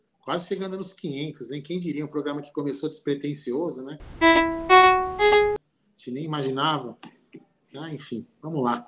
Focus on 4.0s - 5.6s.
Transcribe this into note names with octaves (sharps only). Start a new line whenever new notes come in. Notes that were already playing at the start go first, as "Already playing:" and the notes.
E4
F#4
G#4